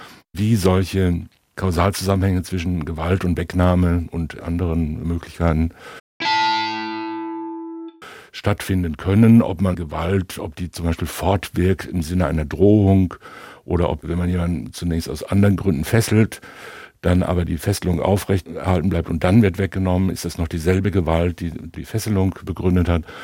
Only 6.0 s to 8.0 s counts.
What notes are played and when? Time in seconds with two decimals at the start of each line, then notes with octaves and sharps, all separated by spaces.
6.22 E4 A5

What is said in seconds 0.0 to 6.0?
wie solche Kausalzusammenhänge zwischen Gewalt und Wegnahme und anderen Möglichkeiten